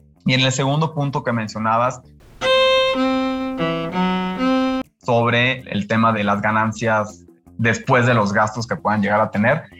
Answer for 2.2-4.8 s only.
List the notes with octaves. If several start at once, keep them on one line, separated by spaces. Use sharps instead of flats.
C5
C4
E3
F#3
C4